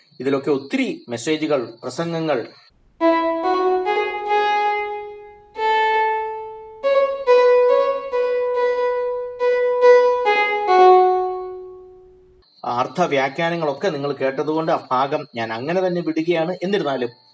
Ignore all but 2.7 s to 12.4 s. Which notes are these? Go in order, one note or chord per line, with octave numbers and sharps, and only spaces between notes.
E4
F#4
G#4
G#4
A4
C#5
B4
C#5
B4
B4
B4
B4
G#4
F#4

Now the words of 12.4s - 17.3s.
അർത്ഥ വ്യാഖ്യാനങ്ങളൊക്കെ നിങ്ങൾ കേട്ടതുകൊണ്ട് ആ ഭാഗം ഞാൻ അങ്ങനെ തന്നെ വിടുകയാണ്. എന്നിരുന്നാലും